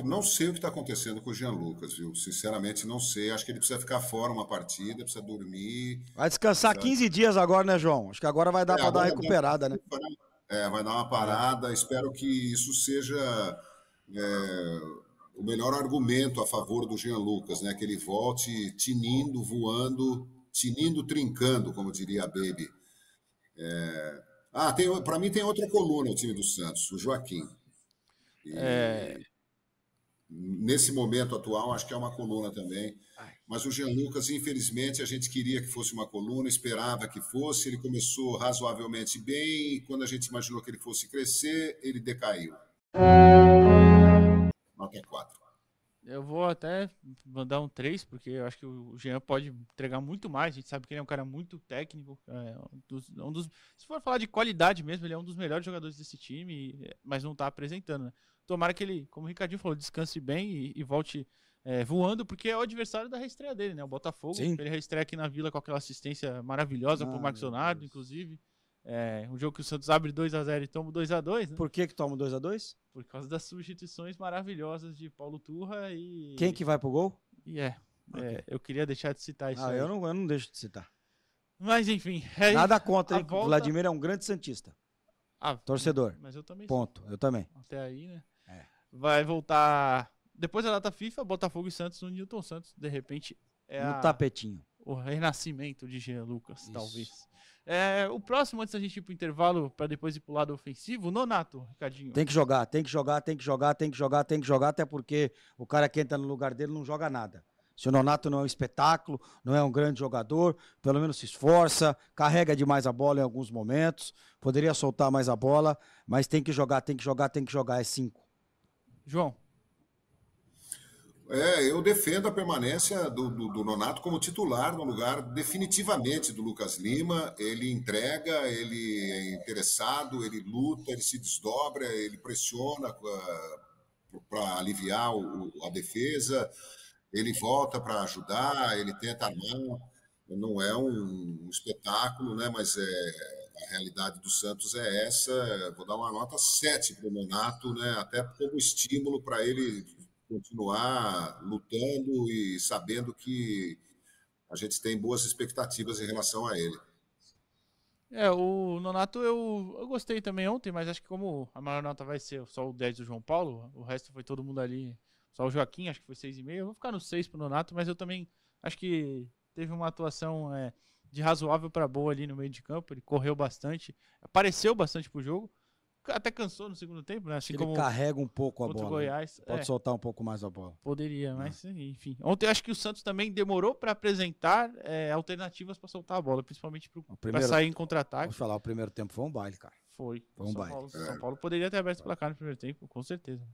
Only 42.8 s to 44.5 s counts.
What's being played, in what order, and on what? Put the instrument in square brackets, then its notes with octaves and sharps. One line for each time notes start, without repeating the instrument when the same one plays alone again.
[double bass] F2 [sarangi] F#3
[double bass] F2 [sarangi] G#3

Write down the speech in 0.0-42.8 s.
Não sei o que está acontecendo com o Jean Lucas, viu? Sinceramente, não sei. Acho que ele precisa ficar fora uma partida, precisa dormir. Vai descansar precisa... 15 dias agora, né, João? Acho que agora vai dar é, para dar uma recuperada, né? É, vai dar uma parada. Espero que isso seja é, o melhor argumento a favor do Jean Lucas, né? Que ele volte tinindo, voando, tinindo, trincando, como diria a Baby. É... Ah, para mim tem outra coluna o time do Santos, o Joaquim. É... Nesse momento atual, acho que é uma coluna também. Mas o Jean Lucas, infelizmente, a gente queria que fosse uma coluna, esperava que fosse. Ele começou razoavelmente bem, e quando a gente imaginou que ele fosse crescer, ele decaiu.